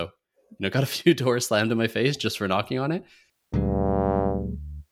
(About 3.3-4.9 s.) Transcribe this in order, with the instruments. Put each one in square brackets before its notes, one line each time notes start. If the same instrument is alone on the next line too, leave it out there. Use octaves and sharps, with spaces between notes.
[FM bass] D2 [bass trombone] G2 [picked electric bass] A#2 F#3 G#3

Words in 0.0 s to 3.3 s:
So, you know, got a few doors slammed in my face just for knocking on it.